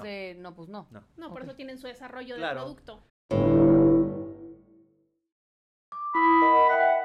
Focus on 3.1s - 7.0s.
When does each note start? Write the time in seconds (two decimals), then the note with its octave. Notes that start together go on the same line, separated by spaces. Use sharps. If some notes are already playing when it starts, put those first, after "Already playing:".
3.31 G1 A2
5.92 D6
6.15 E4 B5 D#6
6.42 A#4 D#5 F#5
6.69 E5 F#5 G5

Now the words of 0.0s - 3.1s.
de... No, pues no. No. No, por eso tienen su desarrollo Claro. de producto.